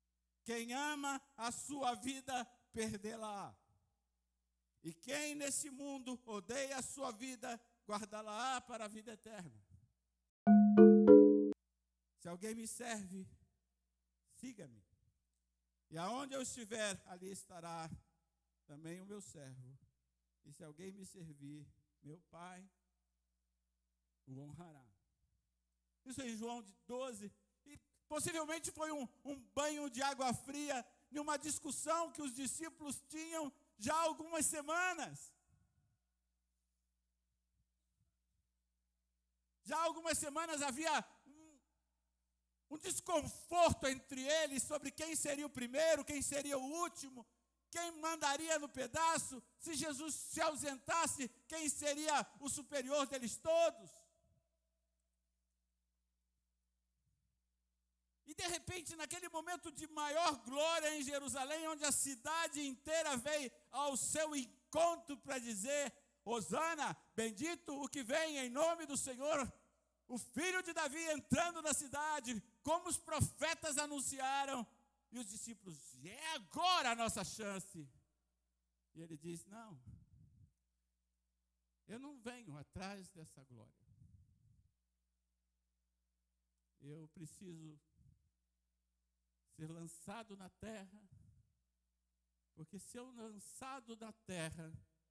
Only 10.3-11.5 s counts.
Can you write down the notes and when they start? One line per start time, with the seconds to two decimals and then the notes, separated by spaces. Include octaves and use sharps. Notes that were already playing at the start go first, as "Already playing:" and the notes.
10.47 G#3
10.77 G#3 F4 A4
11.07 D4 G#4 B4